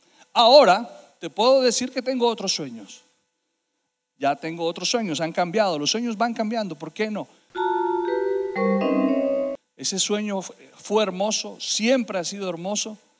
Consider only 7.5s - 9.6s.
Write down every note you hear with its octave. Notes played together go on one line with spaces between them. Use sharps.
F4 F#4 A5 A#5
G4 B4
G3 A#4 C5 C#6
C4 C#4 D#4 B4 D#5 E5
C#5